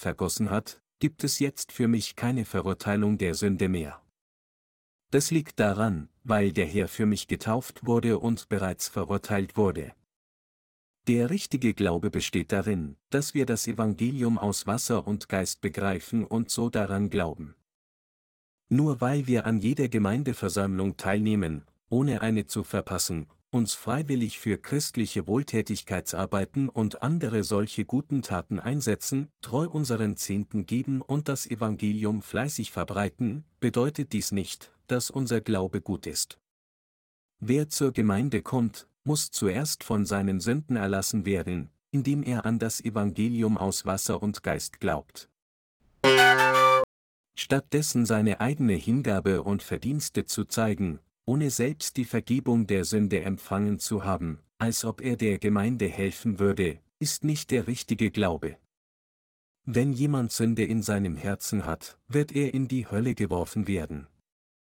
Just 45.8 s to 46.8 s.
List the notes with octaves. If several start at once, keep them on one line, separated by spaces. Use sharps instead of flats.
C3
F#5
A5
D6